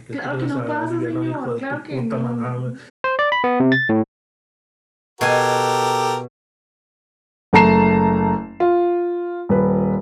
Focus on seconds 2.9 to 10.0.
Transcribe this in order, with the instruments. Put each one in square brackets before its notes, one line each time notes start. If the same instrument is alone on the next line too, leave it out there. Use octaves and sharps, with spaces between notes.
[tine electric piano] C5
D5
B5
B3
C3
A6
A2
[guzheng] B2 G#5 [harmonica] G4 A4 A#4
[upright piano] F#1 A3 A5 A#5 C7 E7
F4
D#1 B4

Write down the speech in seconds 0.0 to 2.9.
Y que Claro que no sabes, pasa, señor, claro que puta no.